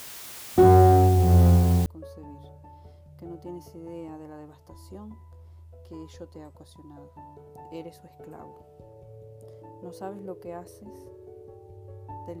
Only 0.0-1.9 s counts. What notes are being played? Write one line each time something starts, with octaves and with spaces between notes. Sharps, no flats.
F#2 F#4
F2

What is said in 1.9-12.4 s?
concebir, que no tienes idea de la devastación que ello te ha ocasionado. Eres su esclavo. No sabes lo que haces del